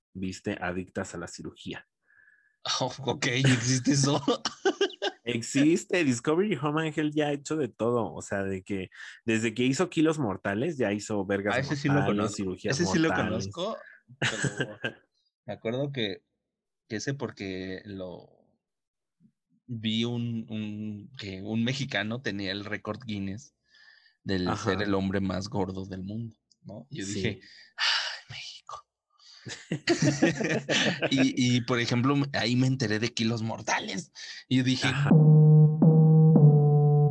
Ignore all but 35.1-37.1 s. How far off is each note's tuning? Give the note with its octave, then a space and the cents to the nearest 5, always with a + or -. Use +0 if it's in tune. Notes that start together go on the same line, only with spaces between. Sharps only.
D#3 -25
D#3 +25
D3 +0